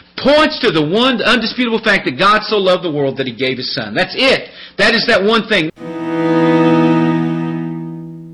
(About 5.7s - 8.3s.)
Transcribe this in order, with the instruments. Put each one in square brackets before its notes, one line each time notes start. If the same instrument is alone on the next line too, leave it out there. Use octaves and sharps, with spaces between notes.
[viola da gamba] E3 B3 D#4